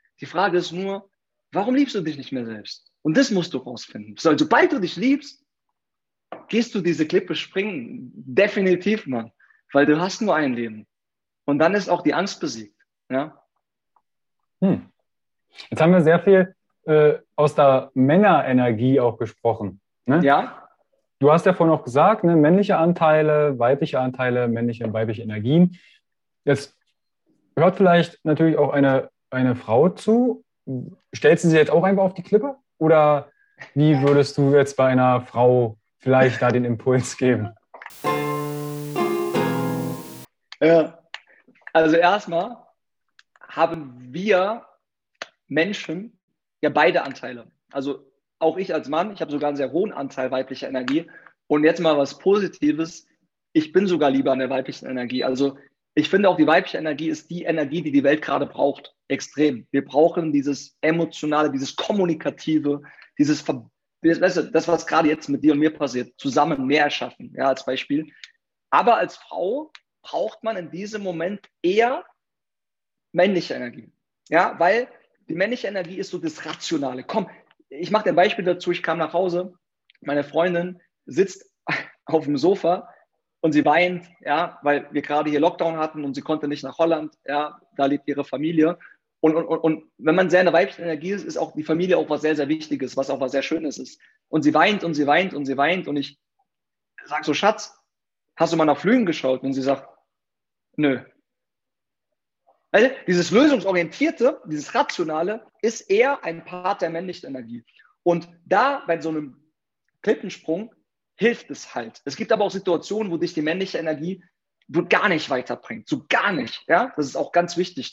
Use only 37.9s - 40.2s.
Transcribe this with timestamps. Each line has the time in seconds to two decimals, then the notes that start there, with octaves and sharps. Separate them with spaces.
38.04 D3 C5 A5
38.96 G#3 F4 G4
39.34 B1 E3 G#3 C4 G#4 A#4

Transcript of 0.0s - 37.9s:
Die Frage ist nur, warum liebst du dich nicht mehr selbst? Und das musst du rausfinden. So, sobald du dich liebst, gehst du diese Klippe springen. Definitiv, Mann. Weil du hast nur ein Leben. Und dann ist auch die Angst besiegt. Ja? Hm. Jetzt haben wir sehr viel äh, aus der Männerenergie auch gesprochen. Ne? Ja. Du hast ja vorhin auch gesagt, ne, männliche Anteile, weibliche Anteile, männliche und weibliche Energien. Jetzt hört vielleicht natürlich auch eine, eine Frau zu. Stellst du sie jetzt auch einfach auf die Klippe? Oder wie würdest du jetzt bei einer Frau vielleicht da den Impuls geben?